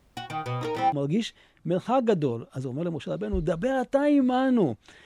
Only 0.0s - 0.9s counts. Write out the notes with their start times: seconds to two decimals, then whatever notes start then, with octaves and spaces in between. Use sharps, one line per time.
0.17 F#4
0.30 D#3
0.46 B2
0.61 D#4 F#4 A#4
0.75 E2 G3 C4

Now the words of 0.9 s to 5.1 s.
מרגיש מרחק גדול. אז הוא אומר למשה רבנו, דבר אתה עמנו.